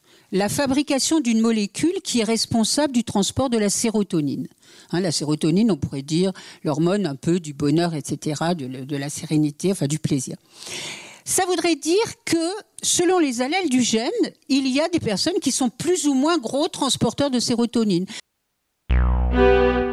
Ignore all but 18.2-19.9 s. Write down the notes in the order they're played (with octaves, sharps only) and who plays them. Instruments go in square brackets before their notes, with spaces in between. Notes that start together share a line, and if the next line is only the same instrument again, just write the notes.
[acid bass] B1
[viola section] B3 G4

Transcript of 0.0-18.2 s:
la fabrication d'une molécule qui est responsable du transport de la sérotonine. Hein, la sérotonine, on pourrait dire l'hormone un peu du bonheur, etc., de, la sérénité, enfin du plaisir. Ça voudrait dire que, selon les allèles du gène, il y a des personnes qui sont plus ou moins gros transporteurs de sérotonine.